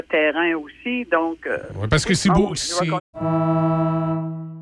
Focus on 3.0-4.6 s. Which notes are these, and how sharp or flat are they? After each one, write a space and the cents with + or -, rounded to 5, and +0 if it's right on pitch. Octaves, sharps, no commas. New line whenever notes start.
E3 -35 E4 +0